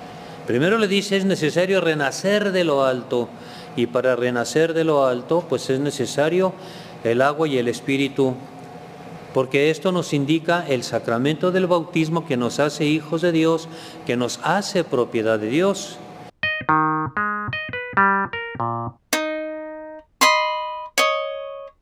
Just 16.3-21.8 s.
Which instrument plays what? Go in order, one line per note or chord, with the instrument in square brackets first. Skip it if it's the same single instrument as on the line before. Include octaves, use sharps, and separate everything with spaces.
[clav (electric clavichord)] D#5
D#3
G#3
D#5
B4
G3
A#4
A#2
[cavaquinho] D#4
D#5 B5 C6
C#5 D#5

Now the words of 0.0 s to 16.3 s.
Primero le dice, es necesario renacer de lo alto. Y para renacer de lo alto, pues es necesario el agua y el espíritu. Porque esto nos indica el sacramento del bautismo que nos hace hijos de Dios, que nos hace propiedad de Dios.